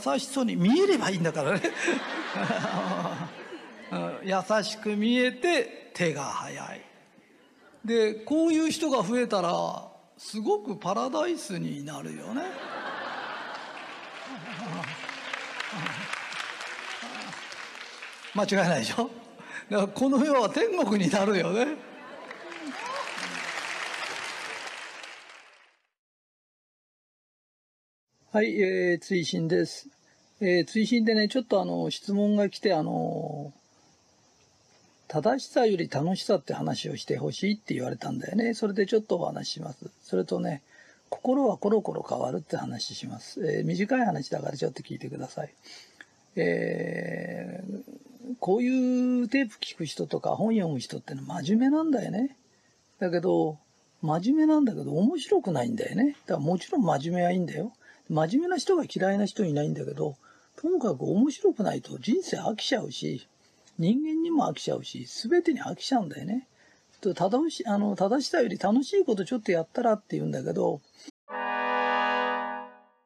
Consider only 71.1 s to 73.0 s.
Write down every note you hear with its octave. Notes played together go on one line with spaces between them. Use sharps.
G#3 B3 B4 D5 G#5 A#5